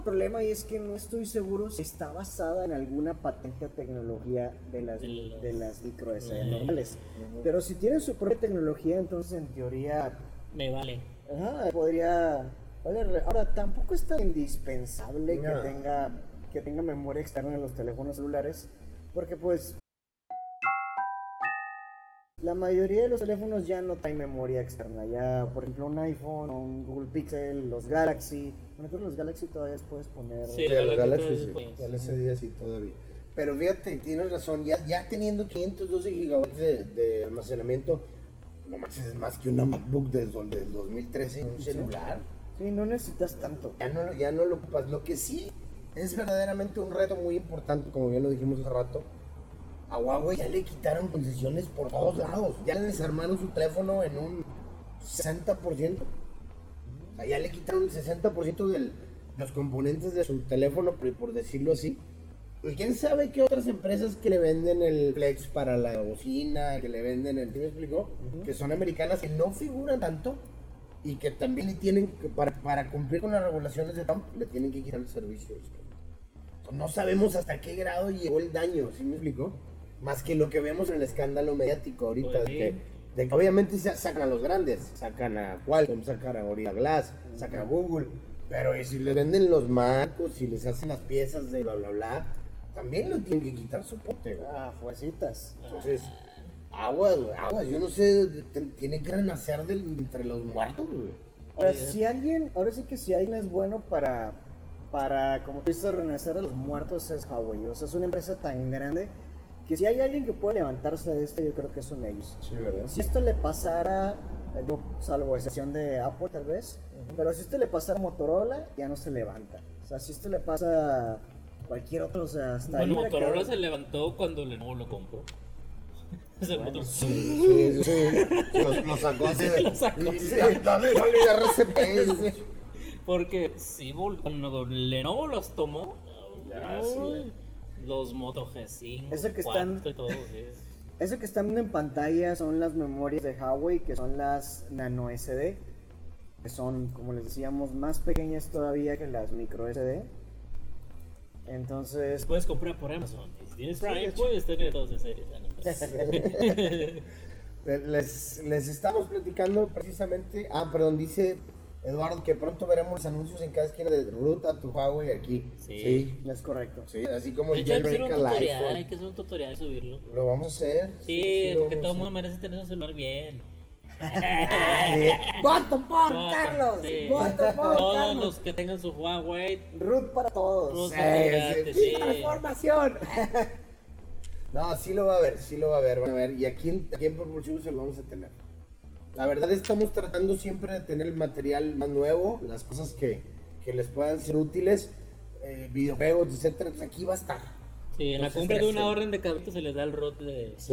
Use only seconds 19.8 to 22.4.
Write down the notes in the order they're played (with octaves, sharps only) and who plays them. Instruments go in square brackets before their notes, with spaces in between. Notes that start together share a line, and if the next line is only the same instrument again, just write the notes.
[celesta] F#5
G5 C#6 E6 F6 C7 E7
G5 B5 G6
G5 G#5 D#6 A6 A#6 E7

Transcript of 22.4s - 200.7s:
la mayoría de los teléfonos ya no traen memoria externa. Ya, por ejemplo, un iPhone, un Google Pixel, los Galaxy. Bueno, creo que los Galaxy todavía puedes poner. Sí. Sí, los la Galaxy Galaxy sí, el SD sí todavía. Pero fíjate, tienes razón, ya, ya teniendo 512 gigabytes de, de almacenamiento, no manches, es más que una MacBook del, del 2013 en un celular. Sí, no necesitas tanto. Ya no, lo- ya no lo ocupas. Lo que sí es verdaderamente un reto muy importante, como bien lo dijimos hace rato. A Huawei ya le quitaron concesiones por todos lados. Ya le desarmaron su teléfono en un 60%. O sea, ya le quitaron el 60% de los componentes de su teléfono, por, decirlo así. Y quién sabe qué otras empresas que le venden el flex para la bocina, que le venden el. ¿sí me explicó? Que son americanas que no figuran tanto y que también le tienen que, para, para cumplir con las regulaciones de Trump, le tienen que quitar el servicio. No sabemos hasta qué grado llegó el daño, ¿sí me explicó? Más que lo que vemos en el escándalo mediático ahorita, Pues de, sí. que, de que obviamente sa- sacan a los grandes, sacan a Qualcomm, sacan a Gorilla Glass, sacan a Google, pero ¿y si les venden los marcos, si les hacen las piezas de bla bla bla, también lo tienen que quitar soporte. Ah, fuercitas. Entonces, aguas, aguas, yo no sé, tiene que renacer del- entre los muertos, güey. Ahora, si alguien, ahora sí que si alguien es bueno para para, como tú dices, renacer a los muertos es Huawei. O sea, es una empresa tan grande que si hay alguien que puede levantarse de esto, yo creo que son ellos. Sí, ¿verdad? Si esto le pasara, yo, salvo excepción de Apple tal vez, pero si esto le pasara a Motorola, ya no se levanta. O sea, si esto le pasa a cualquier otro, o sea, hasta Bueno, Motorola se levantó cuando Lenovo lo compró. Es el Motorola. Sí, sí, sí. Lo, lo sacó así de. Lo sacó. Sí, sí, Dale, dale, RCP. sí. Porque sí, Lenovo los tomó, Ya, uy, los Moto G5, Eso que 4 están- y todo, sí. Eso que están viendo en pantalla son las memorias de Huawei, que son las nano SD, que son, como les decíamos, más pequeñas todavía que las micro SD. Entonces, Puedes comprar por Amazon. Si tienes Prime, puedes tener dos de series. no, pues. Les, les estamos platicando precisamente. Ah, perdón, dice Eduardo que pronto veremos los anuncios en cada esquina de ruta tu Huawei aquí. Sí. Sí, es correcto. sí, así como el hecho, hay que hacer un jailbreak al tutorial, hay iPhone. que hacer un tutorial y subirlo. Lo vamos a hacer. Sí, lo porque todo el mundo merece tener un celular bien. ¡Voto por Carlos! sí. ¡Voto por Todos Carlos! los que tengan su Huawei, Root para todos. Root. Sí, Sí, sí. transformación. No, sí lo va a ver, sí lo va a ver, van a ver. Y aquí en, aquí en Propulsivo se lo vamos a tener. La verdad estamos tratando siempre de tener el material más nuevo, las cosas que, que les puedan ser útiles, eh, videojuegos, etcétera. Pues aquí va a estar. Sí, en la compra de una estresen. orden de cabrito se les da el root de. Sí.